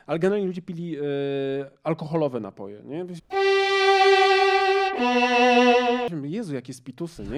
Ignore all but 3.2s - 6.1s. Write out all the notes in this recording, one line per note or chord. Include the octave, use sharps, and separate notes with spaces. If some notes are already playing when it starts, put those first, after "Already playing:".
G4
B3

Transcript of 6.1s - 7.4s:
Jezu, jakie spitusy, nie?